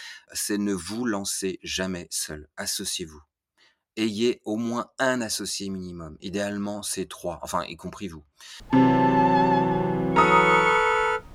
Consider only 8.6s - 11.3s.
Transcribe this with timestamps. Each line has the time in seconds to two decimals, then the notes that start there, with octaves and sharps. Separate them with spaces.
8.73 C3 E3 F#3 A5
10.16 A4 B4 A#5 C#6 D#6 F6